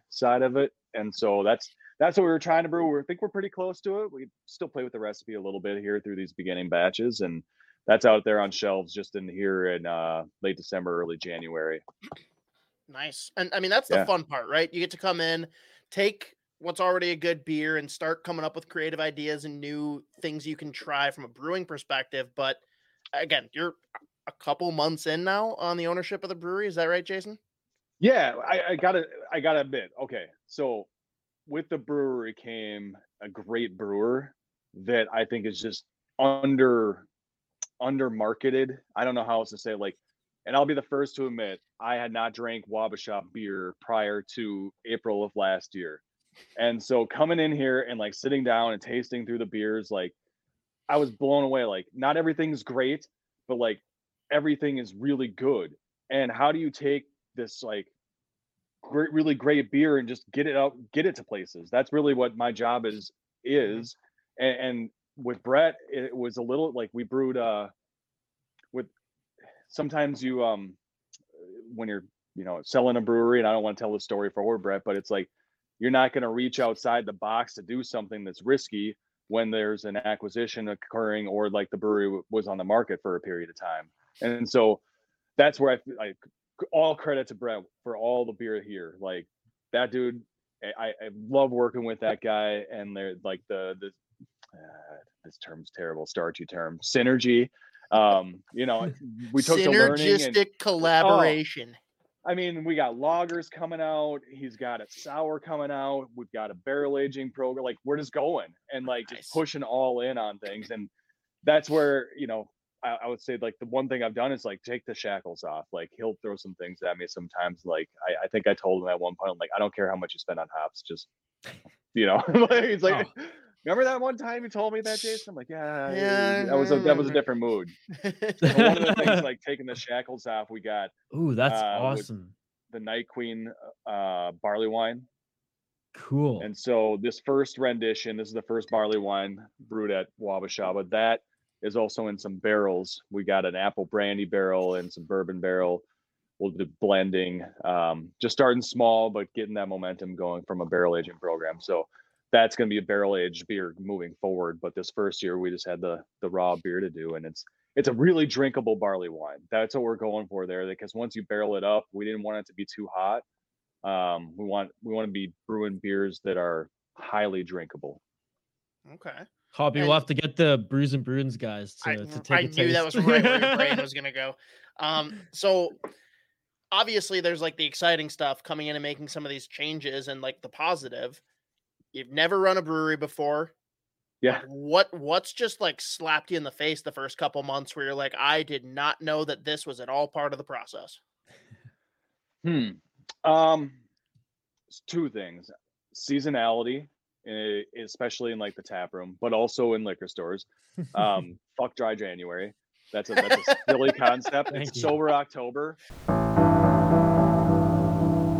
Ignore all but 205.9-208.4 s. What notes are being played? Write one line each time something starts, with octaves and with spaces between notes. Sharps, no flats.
A1
G2 E3
A1
G2 E3
A1
G2 E3
A1
G2 E3